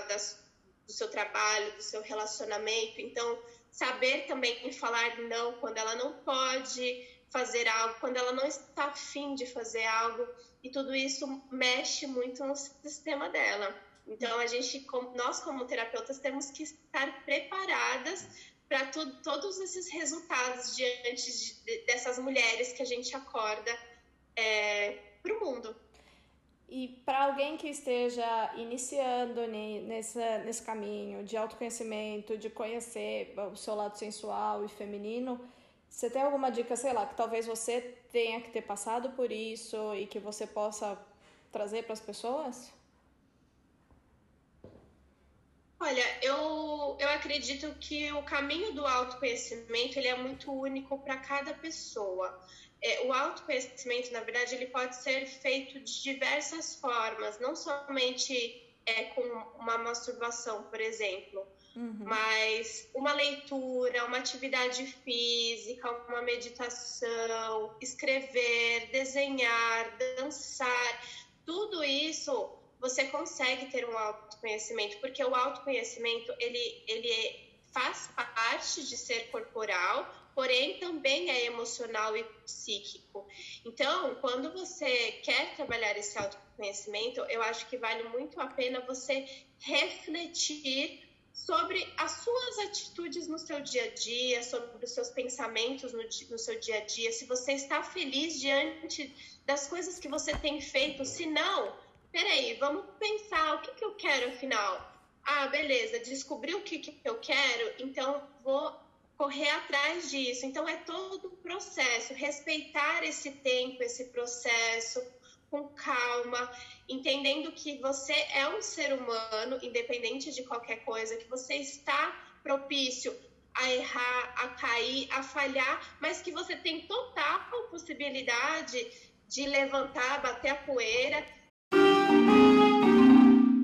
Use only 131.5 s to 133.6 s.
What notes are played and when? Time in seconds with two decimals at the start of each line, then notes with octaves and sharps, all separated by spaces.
131.73 D4 F4 G4
132.10 A#3 D4
132.27 G#3 C4 G#4
132.83 A#3 D4 G4
132.98 C4
133.10 A#3 D4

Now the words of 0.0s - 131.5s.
das do seu trabalho, do seu relacionamento. Então, saber também falar não quando ela não pode fazer algo, quando ela não está afim de fazer algo, e tudo isso mexe muito no sistema dela. Então, a gente, nós como terapeutas, temos que estar preparadas para todos esses resultados diante de, dessas mulheres que a gente acorda é, para o mundo. E para alguém que esteja iniciando nesse, nesse caminho de autoconhecimento, de conhecer o seu lado sensual e feminino, você tem alguma dica, sei lá, que talvez você tenha que ter passado por isso e que você possa trazer para as pessoas? Olha, eu, eu acredito que o caminho do autoconhecimento ele é muito único para cada pessoa. É, o autoconhecimento, na verdade, ele pode ser feito de diversas formas, não somente é, com uma masturbação, por exemplo, uhum. mas uma leitura, uma atividade física, uma meditação, escrever, desenhar, dançar, tudo isso você consegue ter um autoconhecimento, porque o autoconhecimento ele, ele faz parte de ser corporal, porém também é emocional e psíquico. Então, quando você quer trabalhar esse autoconhecimento, eu acho que vale muito a pena você refletir sobre as suas atitudes no seu dia a dia, sobre os seus pensamentos no, no, seu dia a dia, se você está feliz diante das coisas que você tem feito, se não, peraí, vamos pensar o que, que eu quero afinal. Ah, beleza, descobri o que, que eu quero, então vou correr atrás disso. Então é todo um processo, respeitar esse tempo, esse processo, com calma, entendendo que você é um ser humano, independente de qualquer coisa, que você está propício a errar, a cair, a falhar, mas que você tem total possibilidade de levantar, bater a poeira